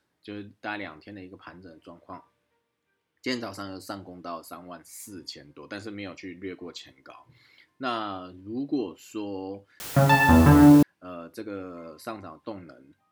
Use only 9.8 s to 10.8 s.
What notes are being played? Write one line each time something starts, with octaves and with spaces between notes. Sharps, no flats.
C#3
A5
E2
D3